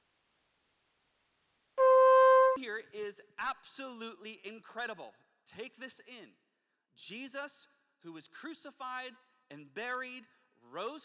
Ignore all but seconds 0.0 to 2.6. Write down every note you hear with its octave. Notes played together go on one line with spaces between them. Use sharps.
C5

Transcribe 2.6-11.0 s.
here is absolutely incredible. Take this in. Jesus who was crucified and buried, rose